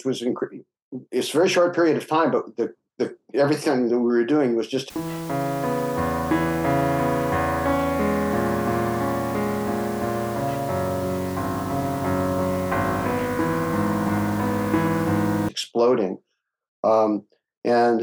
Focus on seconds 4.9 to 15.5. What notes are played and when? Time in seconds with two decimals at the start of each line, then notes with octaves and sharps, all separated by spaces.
4.96 E3
5.29 C#3
5.64 B3
5.97 E2
6.31 E3
6.64 C#3
6.99 B3
7.32 E2
7.66 C#4
7.99 G#3
8.33 A#2
8.67 A#2
9.00 C#4
9.35 G#3
9.67 A#2
10.02 A#2
10.36 C#3
10.69 F#2
11.03 F#3
11.37 G#1
11.70 C#3
12.04 F#2
12.38 F#3
12.72 G#1
13.06 B3
13.39 E3
13.73 G#2
14.06 G#2
14.40 B3
14.73 E3
15.07 G#2